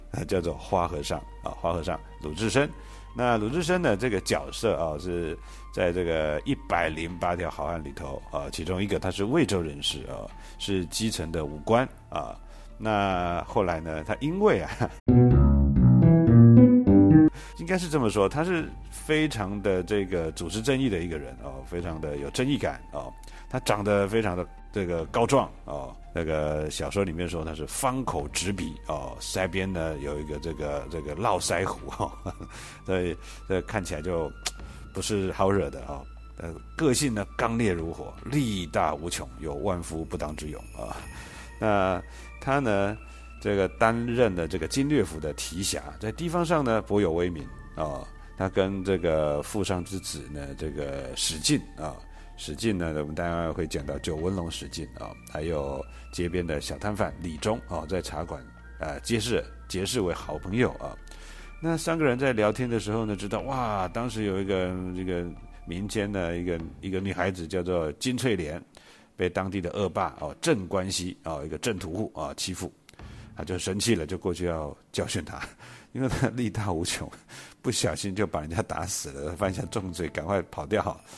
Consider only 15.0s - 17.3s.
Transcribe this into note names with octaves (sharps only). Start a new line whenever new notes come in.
B2
C#2
B1
E3
A#2
B3
G2
D#3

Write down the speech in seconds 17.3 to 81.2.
应该是这么说，他是非常的这个主持正义的一个人哦，非常的有正义感哦。他长得非常的这个高壮哦，那个小说里面说他是方口直笔哦，腮边呢有一个这个这个络腮胡哈，所以这看起来就。不是好惹的啊，呃，个性呢刚烈如火，力大无穷，有万夫不当之勇啊。那他呢，这个担任的这个金略府的提辖，在地方上呢颇有威名啊。他跟这个富商之子呢，这个史进啊，史进呢，我们待会会讲到九纹龙史进啊，还有街边的小摊贩李忠啊，在茶馆啊结识结识为好朋友啊。那三个人在聊天的时候呢，知道哇，当时有一个这个民间的一个一个女孩子叫做金翠莲，被当地的恶霸哦镇关西哦一个镇屠户啊欺负，他就生气了，就过去要教训他，因为他力大无穷，不小心就把人家打死了，犯下重罪，赶快跑掉